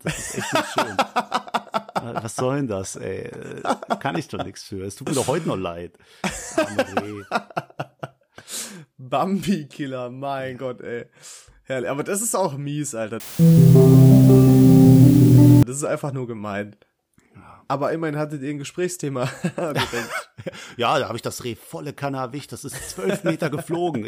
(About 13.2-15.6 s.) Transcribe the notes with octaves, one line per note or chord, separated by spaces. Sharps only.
E3
C3
C3
C3
G3
G4
C4
E3
B2
D4
B2
D4